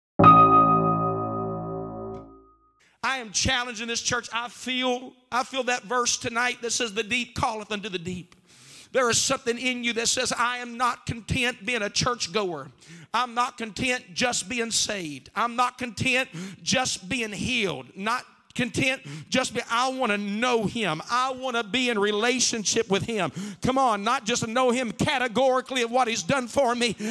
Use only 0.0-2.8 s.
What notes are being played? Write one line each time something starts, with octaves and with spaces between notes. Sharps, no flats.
A1 D#6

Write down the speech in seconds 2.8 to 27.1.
I am challenging this church. I feel, I feel that verse tonight that says, The deep calleth unto the deep. There is something in you that says, I am not content being a church goer. I'm not content just being saved. I'm not content just being healed. Not content just be i want to know him. I want to be in relationship with him. Come on not just to know him categorically of what he's done for me